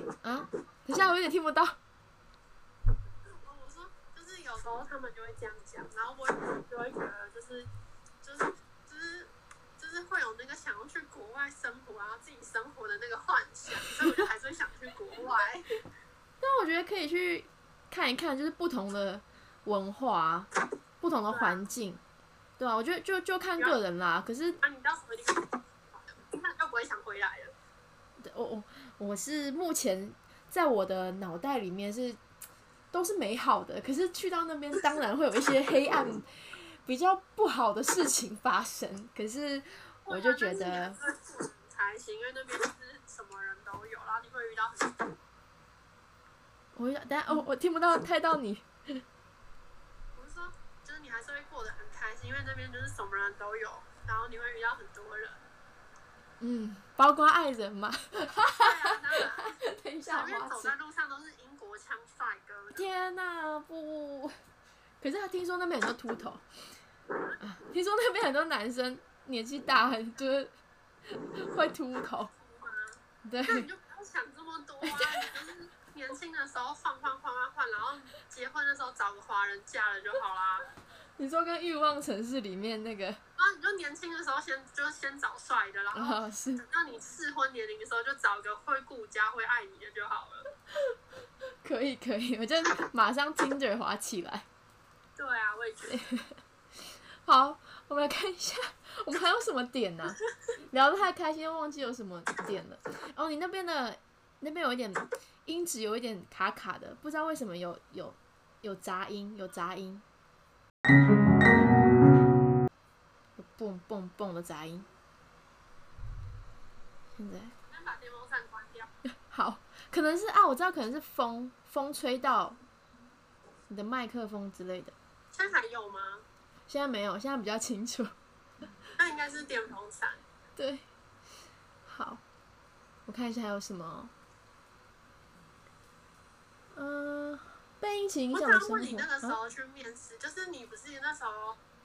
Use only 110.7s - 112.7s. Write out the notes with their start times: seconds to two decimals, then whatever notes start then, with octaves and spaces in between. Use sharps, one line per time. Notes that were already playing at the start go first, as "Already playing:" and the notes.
110.85 A#6
110.88 C#3 B6
111.08 G#3
111.26 F#2
111.41 A#6
111.45 A#3 B6
111.64 B2
111.83 B2
112.02 C#3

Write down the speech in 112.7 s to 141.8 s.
有蹦蹦蹦的杂音。现在先把电风扇关掉。好，可能是啊，我知道可能是风风吹到你的麦克风之类的。现在还有吗？现在没有，现在比较清楚。那应该是电风扇。对，好，我看一下还有什么。嗯、背音琴影我响我生想问你那个时候去面试，就是你不是那时候